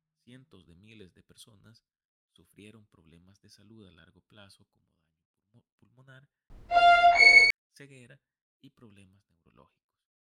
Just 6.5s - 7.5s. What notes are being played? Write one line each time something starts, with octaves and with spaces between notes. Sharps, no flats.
F5
C#7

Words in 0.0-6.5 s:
cientos de miles de personas sufrieron problemas de salud a largo plazo como daño pulmonar,